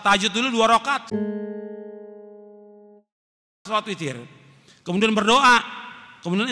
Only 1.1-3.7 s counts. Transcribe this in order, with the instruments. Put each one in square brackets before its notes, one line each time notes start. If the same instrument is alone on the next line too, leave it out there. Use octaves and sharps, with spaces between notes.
[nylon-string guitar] G#3 A3